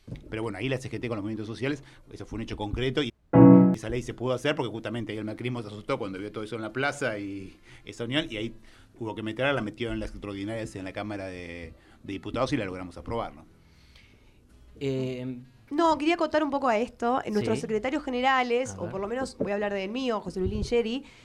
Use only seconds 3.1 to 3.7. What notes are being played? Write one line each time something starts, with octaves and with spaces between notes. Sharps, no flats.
B2 F#3 C#4 E4 B4